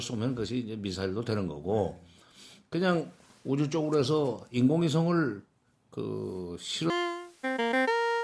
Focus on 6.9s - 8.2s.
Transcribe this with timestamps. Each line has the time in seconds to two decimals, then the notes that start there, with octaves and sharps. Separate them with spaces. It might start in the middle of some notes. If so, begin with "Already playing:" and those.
Already playing: F4
7.44 C4
7.59 A#3
7.73 C4
7.87 A#4